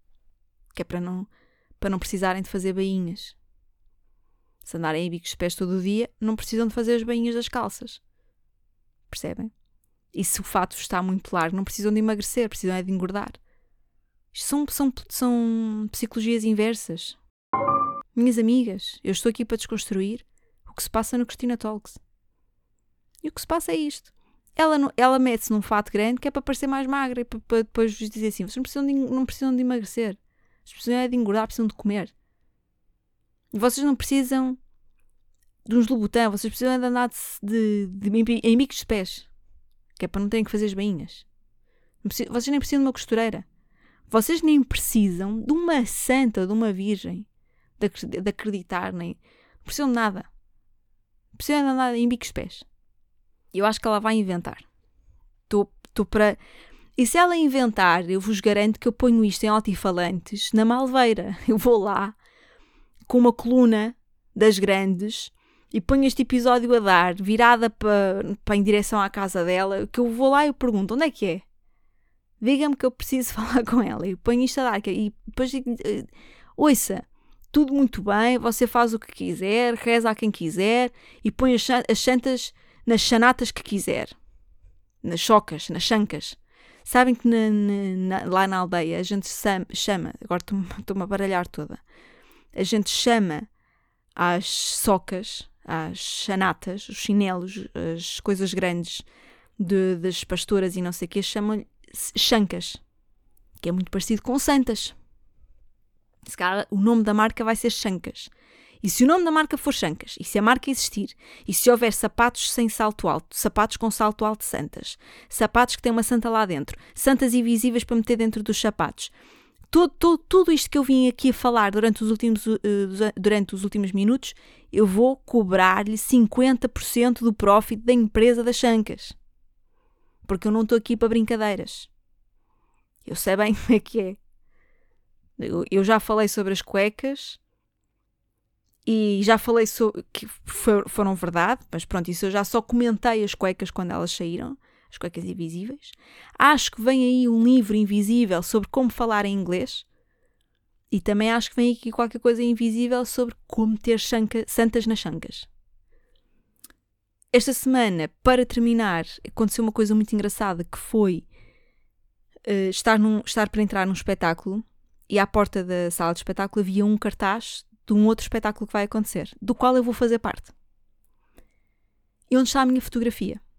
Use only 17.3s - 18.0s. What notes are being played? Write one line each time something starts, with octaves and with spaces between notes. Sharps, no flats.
C6
C#5
D6